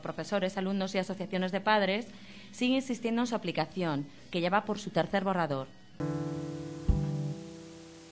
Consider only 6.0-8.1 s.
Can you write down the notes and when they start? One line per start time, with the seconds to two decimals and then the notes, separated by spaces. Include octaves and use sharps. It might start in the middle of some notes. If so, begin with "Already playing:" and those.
Already playing: D3 E3
6.88 D3 E3 G3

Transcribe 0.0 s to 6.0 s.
profesores, alumnos y asociaciones de padres, sigue insistiendo en su aplicación, que ya va por su tercer borrador.